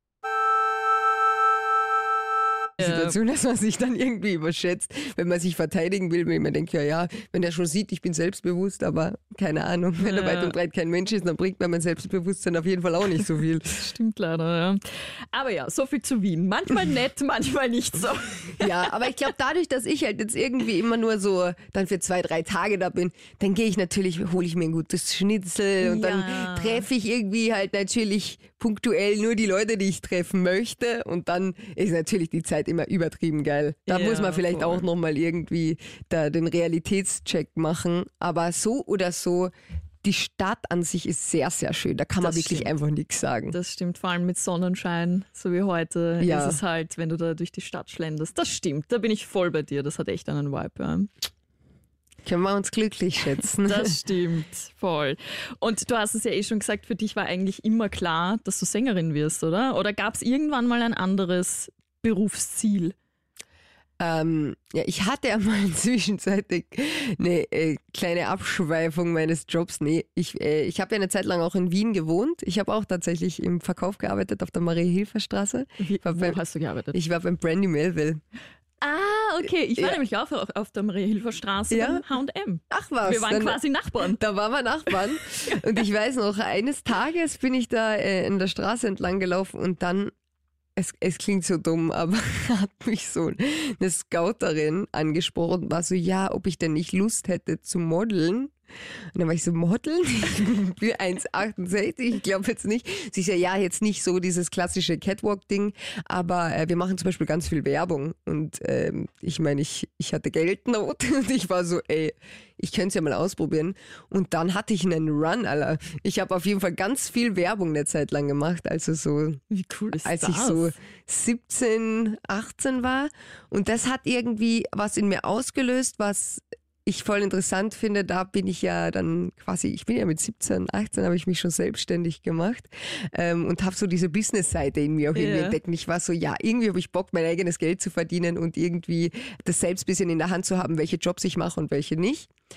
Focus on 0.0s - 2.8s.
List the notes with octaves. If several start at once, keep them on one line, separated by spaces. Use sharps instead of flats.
A4 G5 E6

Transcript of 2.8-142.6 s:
die Situation, dass man sich dann irgendwie überschätzt, wenn man sich verteidigen will, wenn man denkt, ja, ja, wenn der schon sieht, ich bin selbstbewusst, aber keine Ahnung, wenn ja. da weit und breit kein Mensch ist, dann bringt mir mein Selbstbewusstsein auf jeden Fall auch nicht so viel. Stimmt leider, ja. Aber ja, so viel zu Wien. Manchmal nett, manchmal nicht so. Ja, aber ich glaube, dadurch, dass ich halt jetzt irgendwie immer nur so dann für zwei, drei Tage da bin, dann gehe ich natürlich, hole ich mir ein gutes Schnitzel und ja. dann treffe ich irgendwie halt natürlich punktuell nur die Leute, die ich treffen möchte und dann ist natürlich die Zeit immer übertrieben geil. Da ja, muss man vielleicht voll. auch nochmal irgendwie da den Realitätscheck machen, aber so oder so die Stadt an sich ist sehr, sehr schön. Da kann das man wirklich stimmt. einfach nichts sagen. Das stimmt, vor allem mit Sonnenschein, so wie heute, ja. ist es halt, wenn du da durch die Stadt schlenderst. Das stimmt, da bin ich voll bei dir. Das hat echt einen Vibe. Ja. Können wir uns glücklich schätzen. Das stimmt, voll. Und du hast es ja eh schon gesagt, für dich war eigentlich immer klar, dass du Sängerin wirst, oder? Oder gab es irgendwann mal ein anderes Berufsziel? Ähm, ja, ich hatte ja mal zwischenzeitlich eine äh, kleine Abschweifung meines Jobs. Nee, ich, äh, ich habe ja eine Zeit lang auch in Wien gewohnt. Ich habe auch tatsächlich im Verkauf gearbeitet auf der Marie-Hilfer-Straße. Wo beim, hast du gearbeitet? Ich war beim Brandy Melville. Ah, okay. Ich war ja. nämlich auch auf, auf der Marie-Hilfer-Straße ja. H&M. Ach was. Wir waren dann, quasi Nachbarn. Da waren wir Nachbarn. und ich weiß noch, eines Tages bin ich da äh, in der Straße entlang gelaufen und dann es, es klingt so dumm, aber hat mich so eine Scouterin angesprochen, war so, ja, ob ich denn nicht Lust hätte zu modeln. Und dann war ich so? Ich bin 1,68, ich glaube jetzt nicht. Sie ist ja, ja, jetzt nicht so dieses klassische Catwalk-Ding, aber äh, wir machen zum Beispiel ganz viel Werbung. Und ähm, ich meine, ich, ich hatte Geldnot und ich war so, ey, ich könnte es ja mal ausprobieren. Und dann hatte ich einen Run, Alter. Ich habe auf jeden Fall ganz viel Werbung eine Zeit lang gemacht, also so, Wie cool ist als das? ich so 17, 18 war. Und das hat irgendwie was in mir ausgelöst, was ich voll interessant finde, da bin ich ja dann quasi, ich bin ja mit 17, 18 habe ich mich schon selbstständig gemacht ähm, und habe so diese Business-Seite in mir auch irgendwie yeah. entdeckt. Und ich war so, ja, irgendwie habe ich Bock, mein eigenes Geld zu verdienen und irgendwie das selbst bisschen in der Hand zu haben, welche Jobs ich mache und welche nicht.